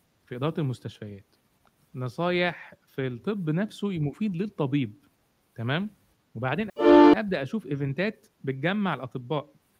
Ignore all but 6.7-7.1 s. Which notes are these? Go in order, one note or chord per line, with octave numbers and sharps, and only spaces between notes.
D4 F4 A4 D5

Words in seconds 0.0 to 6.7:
في إدارة المستشفيات. نصايح في الطب نفسه مفيد للطبيب تمام؟ وبعدين